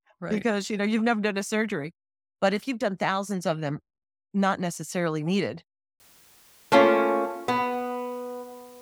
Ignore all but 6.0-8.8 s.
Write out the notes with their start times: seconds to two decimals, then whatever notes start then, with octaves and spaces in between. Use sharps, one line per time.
6.72 A3 A#3 C#4 F4
7.48 B3